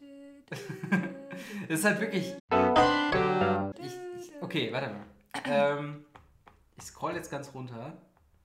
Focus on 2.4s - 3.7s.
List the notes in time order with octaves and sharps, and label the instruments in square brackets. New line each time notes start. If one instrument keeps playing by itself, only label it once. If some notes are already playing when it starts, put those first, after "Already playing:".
[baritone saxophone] F#2 [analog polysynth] B3 [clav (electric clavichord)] A4 B4 E5
[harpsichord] B3 D#4 [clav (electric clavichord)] C4 [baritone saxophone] D4 [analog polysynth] B5 C6
[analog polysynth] D3 G4 [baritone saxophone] F#3 [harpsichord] C#5
[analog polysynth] G2 [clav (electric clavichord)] G3 F5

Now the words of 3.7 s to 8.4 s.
Ich, ich, okay, warte mal. Ähm, ich scroll jetzt ganz runter